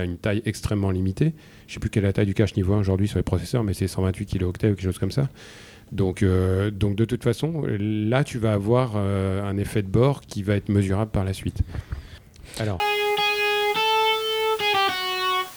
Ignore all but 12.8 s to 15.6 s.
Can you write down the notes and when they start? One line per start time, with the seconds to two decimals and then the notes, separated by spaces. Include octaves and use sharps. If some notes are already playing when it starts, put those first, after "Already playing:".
Already playing: G#4
13.18 G#4
13.76 A4
14.60 G#4
14.74 G4
14.89 F#4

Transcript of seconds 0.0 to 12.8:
une taille extrêmement limitée. Je sais plus quelle est la taille du cache niveau 1 aujourd'hui sur les processeurs, mais c'est 128 kilooctets ou quelque chose comme ça. Donc, euh, donc de toute façon, là, tu vas avoir euh, un effet de bord qui va être mesurable par la suite. Alors,